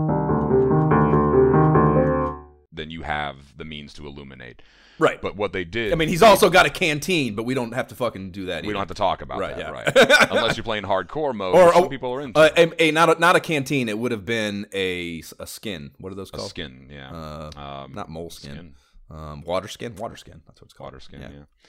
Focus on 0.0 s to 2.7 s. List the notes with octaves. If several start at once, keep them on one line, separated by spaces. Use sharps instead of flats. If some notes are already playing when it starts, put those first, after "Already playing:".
Already playing: D#3
C2
D2
C3
D#3
D2
D2
C3
D#3
D2
C4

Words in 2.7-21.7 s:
then you have the means to illuminate. right. But what they did, I mean, he's also got a canteen, but we don't have to fucking do that. we either. don't have to talk about Right, that, yeah. right? Unless you're playing hardcore mode, Or some oh, people are into. Uh, a, a- not a, not a canteen. It would have been a, a skin. What are those a called? skin, yeah. Uh, um, not mole skin. Um, water skin. Water skin. That's what it's called. water skin, Yeah.